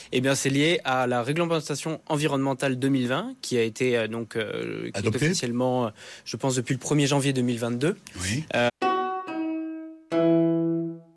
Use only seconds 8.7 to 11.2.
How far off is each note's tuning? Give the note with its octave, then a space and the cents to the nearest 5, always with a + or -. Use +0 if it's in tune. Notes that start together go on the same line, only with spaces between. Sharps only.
F#4 +20
D#4 +45
E3 +10